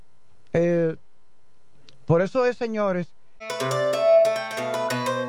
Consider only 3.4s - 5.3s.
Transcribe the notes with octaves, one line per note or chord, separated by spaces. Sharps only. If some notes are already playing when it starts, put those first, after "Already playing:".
Already playing: A3
B4
C3
D5
A3 E5
A3
G5
G5
B2 F5
B4
B2 B4
C5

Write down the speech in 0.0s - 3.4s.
eh, por eso es, señores,